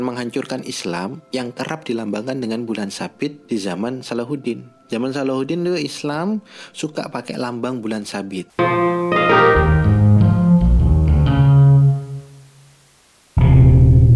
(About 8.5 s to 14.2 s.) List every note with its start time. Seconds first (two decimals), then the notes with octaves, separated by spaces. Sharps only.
8.59 F3
9.12 D#5 F5
9.29 D#4 G4 A#4
9.56 D#2
9.84 G#2
10.21 F3
10.61 A#1
10.79 D#2
11.08 D2
11.26 C#3
13.37 D#1 C3